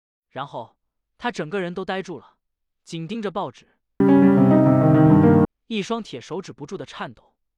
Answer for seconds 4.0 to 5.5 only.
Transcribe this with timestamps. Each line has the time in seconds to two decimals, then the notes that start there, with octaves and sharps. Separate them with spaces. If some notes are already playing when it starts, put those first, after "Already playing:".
Already playing: C#3 G3
4.08 C#4
4.22 G3
4.37 C3
4.51 D#4
4.66 C3
4.81 D#3
4.94 D#3
5.10 G2
5.23 A#3